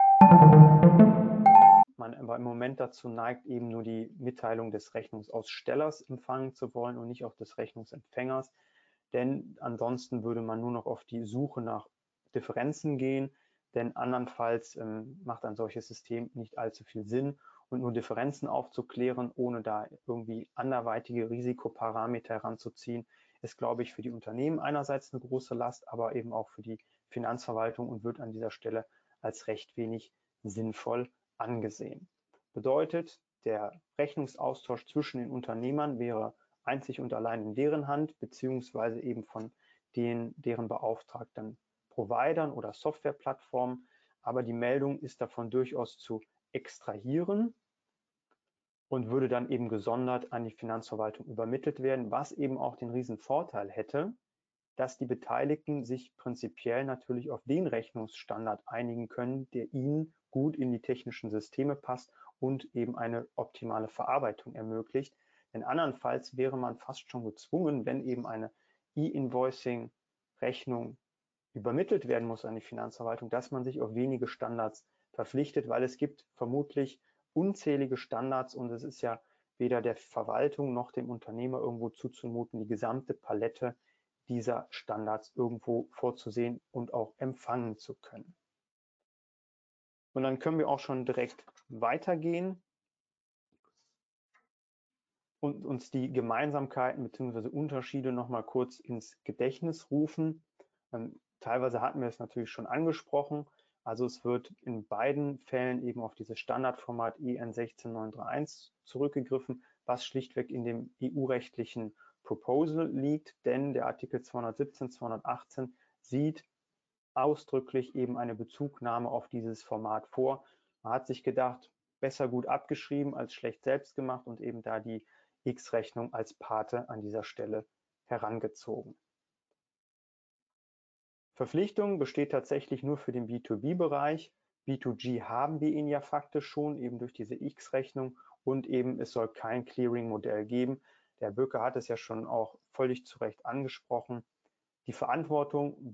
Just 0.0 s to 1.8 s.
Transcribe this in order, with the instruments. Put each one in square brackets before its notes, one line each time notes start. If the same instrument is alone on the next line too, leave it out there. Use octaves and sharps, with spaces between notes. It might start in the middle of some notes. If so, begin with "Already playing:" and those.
Already playing: [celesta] G5
[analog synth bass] G3 [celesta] A5
[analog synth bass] F3
D#3
D#3
F3
A3
[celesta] G5
A5
G5